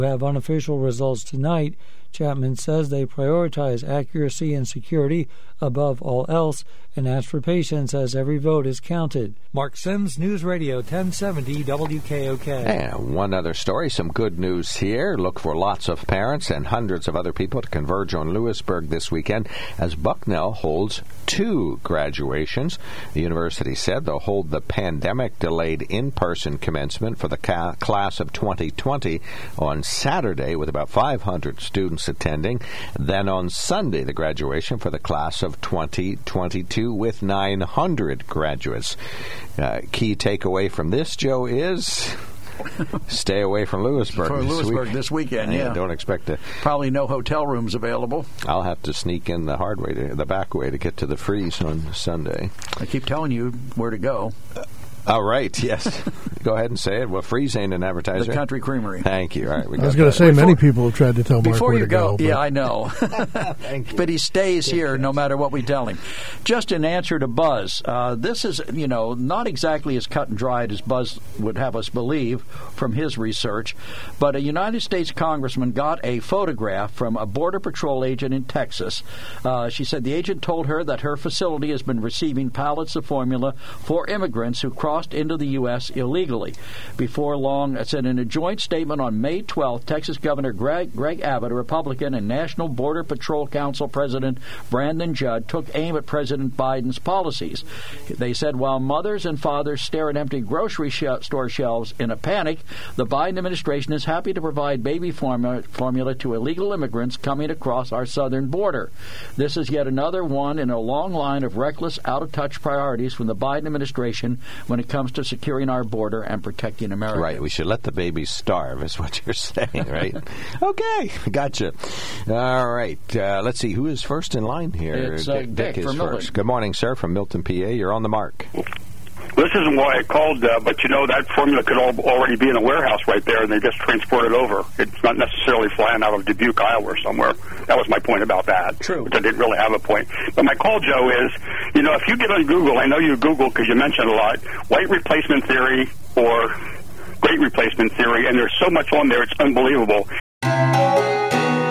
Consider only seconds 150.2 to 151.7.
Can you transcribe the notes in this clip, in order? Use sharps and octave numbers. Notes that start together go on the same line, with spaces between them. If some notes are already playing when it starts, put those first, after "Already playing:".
C3 E4
F#3 C#4 G5
F#4 G#4
D#3 B3 F#4